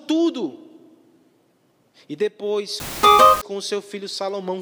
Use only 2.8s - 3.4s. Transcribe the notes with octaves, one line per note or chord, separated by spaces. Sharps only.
G#4 D6
C5 D#5